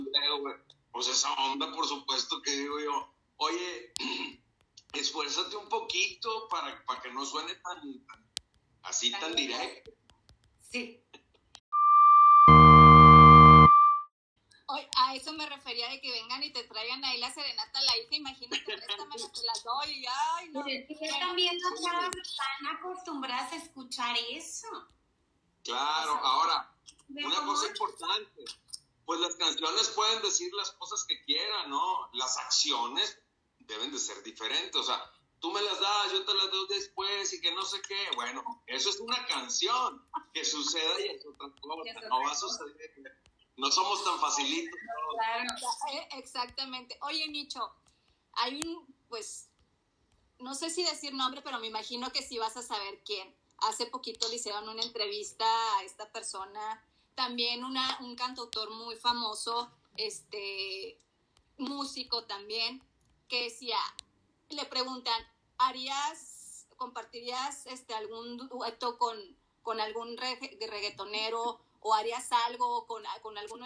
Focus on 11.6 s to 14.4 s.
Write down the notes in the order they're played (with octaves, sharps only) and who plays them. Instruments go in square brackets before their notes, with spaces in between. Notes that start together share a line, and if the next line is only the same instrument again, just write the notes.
[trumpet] D6
[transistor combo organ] D#2 C6